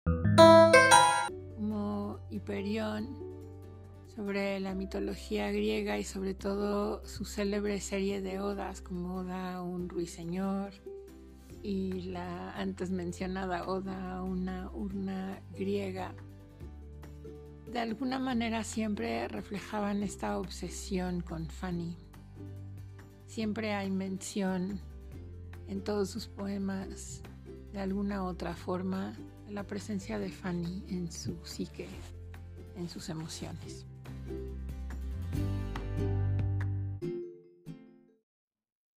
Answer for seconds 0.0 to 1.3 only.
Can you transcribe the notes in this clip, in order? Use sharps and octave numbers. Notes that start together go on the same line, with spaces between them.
E2
G#2
E4
C5 G6 C#7
G#5 A#5 B5 F6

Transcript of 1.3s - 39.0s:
como Hiperión, sobre la mitología griega y sobre todo su célebre serie de odas, como Oda a un ruiseñor y la antes mencionada Oda a una urna griega, de alguna manera siempre reflejaban esta obsesión con Fanny. Siempre hay mención en todos sus poemas, de alguna otra forma, la presencia de Fanny en su psique, en sus emociones.